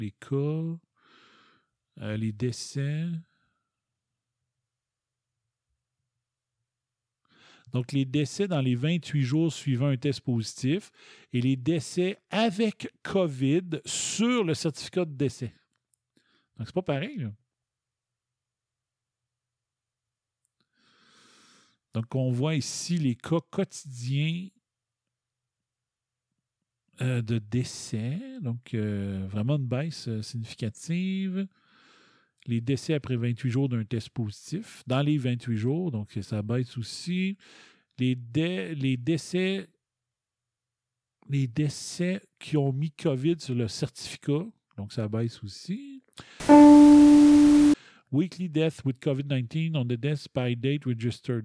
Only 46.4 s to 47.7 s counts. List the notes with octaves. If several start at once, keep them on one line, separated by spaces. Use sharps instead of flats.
D4